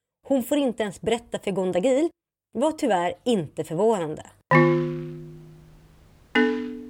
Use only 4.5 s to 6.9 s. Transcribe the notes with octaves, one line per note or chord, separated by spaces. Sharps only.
D#3 B3 F4
B3 D4 A4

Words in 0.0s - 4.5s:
Hon får inte ens berätta för Gondagil var tyvärr inte förvånande.